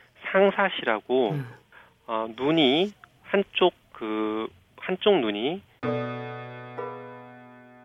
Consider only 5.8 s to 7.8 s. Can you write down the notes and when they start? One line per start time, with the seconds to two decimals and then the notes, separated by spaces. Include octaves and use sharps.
5.83 B2 F#4 A4 D5
6.77 G#4 B4 F5 B5